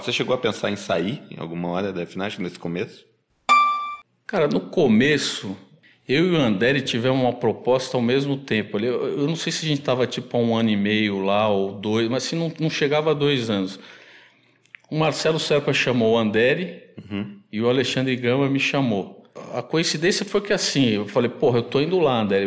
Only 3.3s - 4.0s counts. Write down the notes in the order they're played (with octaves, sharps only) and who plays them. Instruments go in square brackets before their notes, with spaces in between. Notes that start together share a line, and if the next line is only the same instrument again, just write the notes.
[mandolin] D6